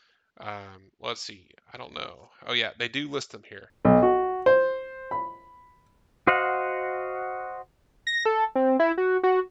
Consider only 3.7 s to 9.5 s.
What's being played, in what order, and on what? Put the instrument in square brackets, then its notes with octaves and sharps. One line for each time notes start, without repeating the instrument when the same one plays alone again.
[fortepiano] B1
F#4
C5
B5
[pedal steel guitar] F#4 C5 D#5 F5 F#5
[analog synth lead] A#6
A4
C4
E4
F#4
F#4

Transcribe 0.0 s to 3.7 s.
um, let's see. I don't know. Oh yeah, they do list them here.